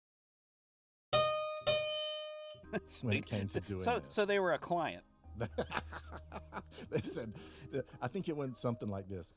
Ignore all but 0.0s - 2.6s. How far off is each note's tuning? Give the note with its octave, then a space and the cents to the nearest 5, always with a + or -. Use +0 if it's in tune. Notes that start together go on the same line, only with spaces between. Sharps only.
D#5 -20
D#5 -30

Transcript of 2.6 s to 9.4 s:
when it came to doing so, this. so they were a client. they said, I think it went something like this.